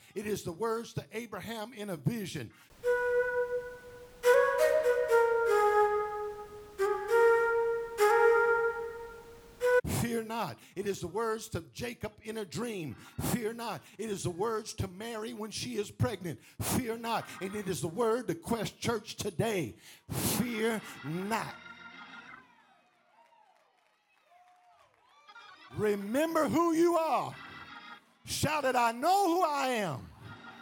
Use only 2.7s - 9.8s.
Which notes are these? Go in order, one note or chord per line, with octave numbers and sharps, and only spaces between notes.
B4
B4
C#5
D#5
B4
A#4
G#4
G4
G#4
A#4
G#4
A#4
B4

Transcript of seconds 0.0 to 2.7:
It is the words to Abraham in a vision.